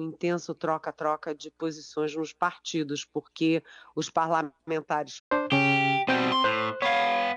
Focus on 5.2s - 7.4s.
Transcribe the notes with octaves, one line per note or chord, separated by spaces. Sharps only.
D4 C5
C#3 C#4 G4
B2 G3 C4 G5
C6
A2 C5 F#6
B3 C#5 F5 B5 G#6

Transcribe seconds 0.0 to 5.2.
intenso troca-troca de posições nos partidos, porque os parlamentares